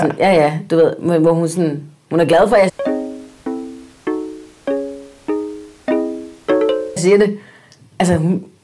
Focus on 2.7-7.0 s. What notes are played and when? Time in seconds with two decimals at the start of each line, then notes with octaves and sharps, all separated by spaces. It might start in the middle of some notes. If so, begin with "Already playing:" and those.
2.79 C#5
2.85 C4 D#4 G#4 D#5
3.46 C4 E4 A4
4.07 D#4 F#4 A4
4.67 C#4 G#4 C#5
5.28 D#4 G#4
5.88 C4 E4 G#4 D#5
6.49 D#4 F#4 A4 C#5
6.61 A4
6.69 C5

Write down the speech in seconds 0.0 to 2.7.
Sådan, ja, ja, du ved, men hvor hun sådan, hun er glad for, at jeg